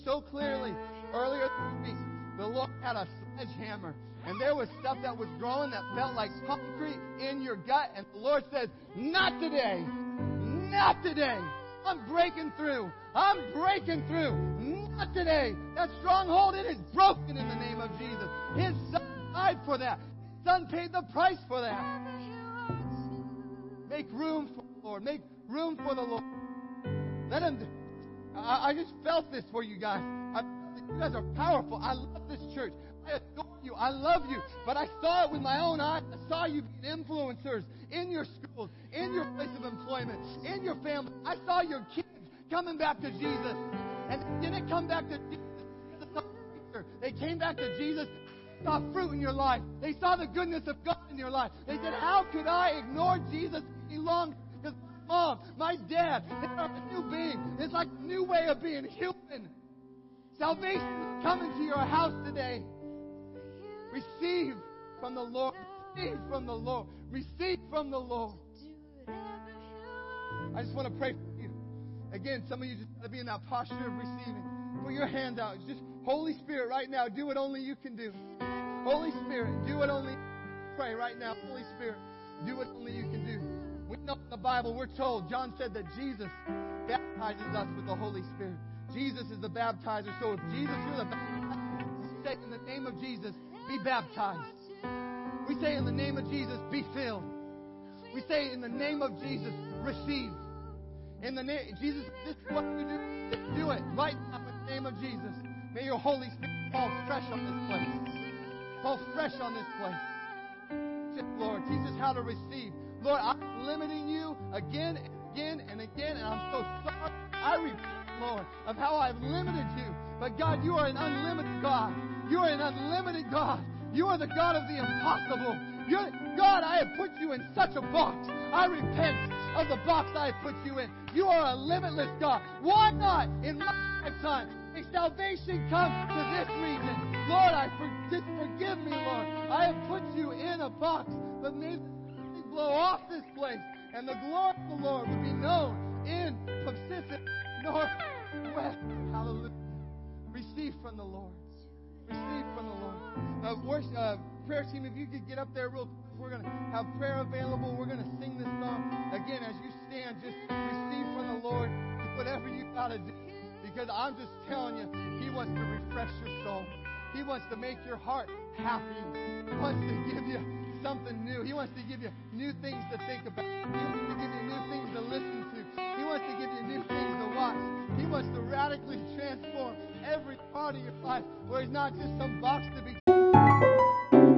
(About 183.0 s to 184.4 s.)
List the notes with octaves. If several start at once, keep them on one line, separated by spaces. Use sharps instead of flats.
F#4
A2 D3 G#5 A5
C#6 B6
C5
B5
C#3 C4 D4 E4 F#4 G4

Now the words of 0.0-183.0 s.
so clearly earlier this week. The Lord had a sledgehammer, and there was stuff that was growing that felt like concrete in your gut, and the Lord says, Not today. Not today. I'm breaking through. I'm breaking through. Not today. That stronghold, it is broken in the name of Jesus. His son died for that. His son paid the price for that. Make room for the Lord. Make room for the Lord. Let him. I, I just felt this for you guys. I, you guys are powerful. I love this church. I adore you. I love you. But I saw it with my own eyes. I saw you being influencers in your schools, in your place of employment, in your family. I saw your kids coming back to Jesus. And they didn't come back to Jesus. They came back to Jesus saw fruit in your life. They saw the goodness of God in your life. They said, How could I ignore Jesus any longer? My mom, my dad, they are a new being. It's like a new way of being human. Salvation is coming to your house today. Receive from the Lord. Receive from the Lord. Receive from the Lord. I just want to pray for you. Again, some of you just got to be in that posture of receiving. Put your hand out. Just Holy Spirit, right now, do what only you can do. Holy Spirit, do what only pray right now. Holy Spirit, do what only you can do. We know in the Bible we're told, John said that Jesus baptizes us with the Holy Spirit. Jesus is the baptizer. So if Jesus, you're the baptizer, say in the name of Jesus, be baptized. We say in the name of Jesus, be filled. We say in the name of Jesus, receive. In the name Jesus, this is what you do. Do it right now in the name of Jesus. May your Holy Spirit fall fresh on this place. Fall fresh on this place. Just, Lord, teach us how to receive. Lord, I'm limiting you again and again and again, and I'm so sorry. I repent, Lord, of how I've limited you. But God, you are an unlimited God. You are an unlimited God. You are the God of the impossible. You're, God, I have put you in such a box. I repent of the box I have put you in. You are a limitless God. Why not in my lifetime may salvation come to this region? Lord, I for, forgive me, Lord. I have put you in a box, but may the blow off this place, and the glory of the Lord would be known in Pacific Northwest. Hallelujah. Receive from the Lord. Receive from the Lord. Uh, worship, uh, prayer team, if you could get up there real quick. We're going to have prayer available. We're going to sing this song. Again, as you stand, just receive from the Lord whatever you got to do. Because I'm just telling you, He wants to refresh your soul. He wants to make your heart happy. He wants to give you something new. He wants to give you new things to think about. He wants to give you new things to listen to. He wants to give you new things to watch. He wants to radically transform every part of your life where He's not just some box to be